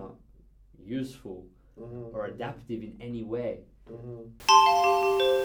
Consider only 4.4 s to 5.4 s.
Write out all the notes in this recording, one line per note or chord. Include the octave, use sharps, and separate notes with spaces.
G4 A5 C6
F5
G4
G4
C5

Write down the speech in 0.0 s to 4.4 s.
not useful Mhm. or adaptive in any way, Mhm.